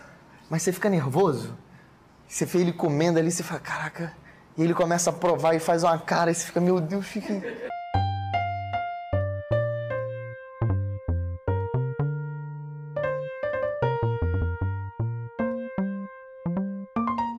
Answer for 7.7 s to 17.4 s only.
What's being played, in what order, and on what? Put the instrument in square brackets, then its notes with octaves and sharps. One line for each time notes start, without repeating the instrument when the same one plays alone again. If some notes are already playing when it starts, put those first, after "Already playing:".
Already playing: [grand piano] F5
[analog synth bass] G2 [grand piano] G5
[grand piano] F5
F5
[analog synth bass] G2 [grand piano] D5
[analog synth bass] A#2 [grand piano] D5
[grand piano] C5
[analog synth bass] A#2
G2
F2
[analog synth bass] G2 [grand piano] A#4
[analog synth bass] C3
D3
[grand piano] D5
C5
D5
C5
D5
[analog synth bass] C3 [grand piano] A#4
[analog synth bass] A#2
F2
G2
F2
G2
A#2
[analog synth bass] A#3 [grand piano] C5
[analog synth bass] G3
F3
G3
[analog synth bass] A#3 [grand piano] D6
[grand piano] C6
A#5